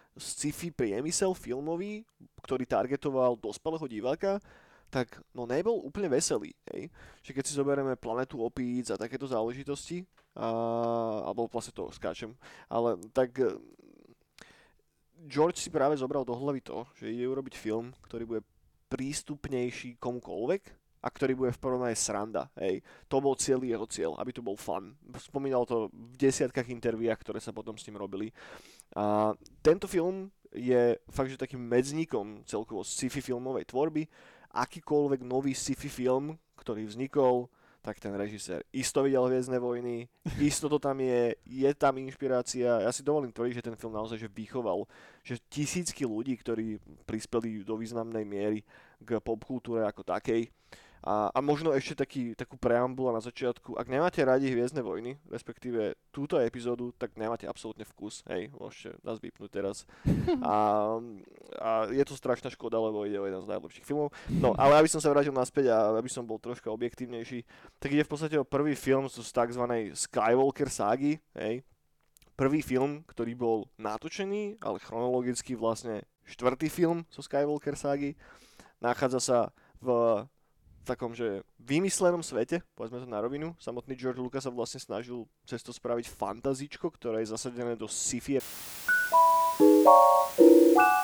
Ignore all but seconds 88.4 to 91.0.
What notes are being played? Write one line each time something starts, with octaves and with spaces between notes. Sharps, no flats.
F#6
E5 B5
D#4 G#4 B4
C#5 D5 F5 G5 A#5 C#6
D4 E4 F4 A#4 B4 C#5
F#5 G#5 D6 F#6 E7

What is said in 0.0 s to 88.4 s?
sci-fi priemysel filmový, ktorý targetoval dospelého diváka, tak no nebol úplne veselý. Hej? Že keď si zoberieme planetu opíc a takéto záležitosti, a, alebo vlastne to skáčem, ale tak eh, George si práve zobral do hlavy to, že ide urobiť film, ktorý bude prístupnejší komukoľvek a ktorý bude v prvom aj sranda. Hej. To bol celý jeho cieľ, aby to bol fun. Spomínal to v desiatkách interviách, ktoré sa potom s ním robili. A tento film je fakt, že takým medzníkom celkovo sci-fi filmovej tvorby. Akýkoľvek nový sci-fi film, ktorý vznikol, tak ten režisér isto videl Hviezdne vojny, isto to tam je, je tam inšpirácia. Ja si dovolím tvrdiť, že ten film naozaj že vychoval že tisícky ľudí, ktorí prispeli do významnej miery k popkultúre ako takej. A, a možno ešte taký, takú preambula na začiatku. Ak nemáte radi Hviezdne vojny, respektíve túto epizódu, tak nemáte absolútne vkus. Hej, môžete nás vypnúť teraz. A, a je to strašná škoda, lebo ide o jeden z najlepších filmov. No, ale aby som sa vrátil naspäť a aby som bol troška objektívnejší, tak ide v podstate o prvý film z tzv. Skywalker ságy. Hej. Prvý film, ktorý bol natočený, ale chronologicky vlastne štvrtý film zo Skywalker ságy. Nachádza sa v takom, že vymyslenom svete, povedzme to na rovinu. Samotný George Lucas sa vlastne snažil cez to spraviť fantazičko, ktoré je zasadené do sci-fi